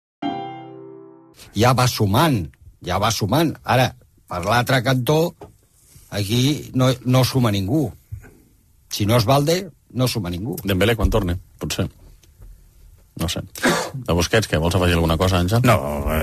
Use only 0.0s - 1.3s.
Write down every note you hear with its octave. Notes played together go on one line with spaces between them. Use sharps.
C3 E3 F5 G5